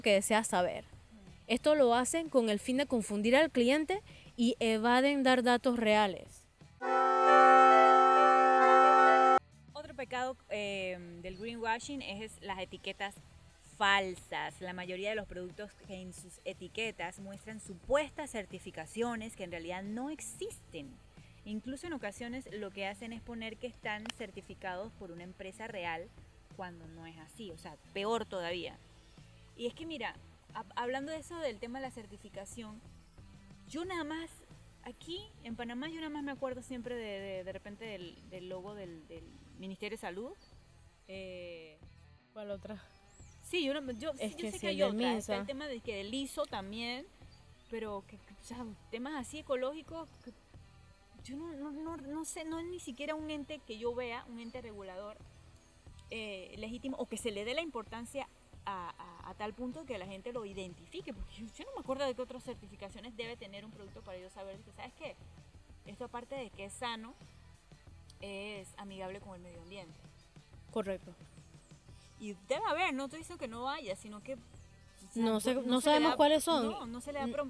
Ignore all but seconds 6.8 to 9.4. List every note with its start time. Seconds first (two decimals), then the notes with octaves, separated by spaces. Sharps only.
6.81 C4 F#4 A4 B4
7.27 D5
7.70 E5
8.16 D5
8.60 C4 F#4 A4 C5
8.83 D5
8.98 F#5
9.05 E5